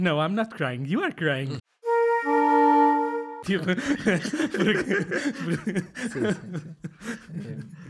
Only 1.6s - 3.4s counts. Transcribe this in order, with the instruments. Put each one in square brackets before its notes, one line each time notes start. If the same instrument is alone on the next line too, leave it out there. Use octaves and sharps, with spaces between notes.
[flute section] A#4
[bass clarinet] D4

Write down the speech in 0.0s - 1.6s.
No, I'm not crying. You are crying.